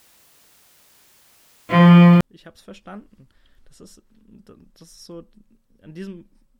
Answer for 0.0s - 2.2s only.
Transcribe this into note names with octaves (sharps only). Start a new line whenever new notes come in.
F3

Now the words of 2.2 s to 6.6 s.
Ich hab's verstanden. Das ist, das ist so, an diesem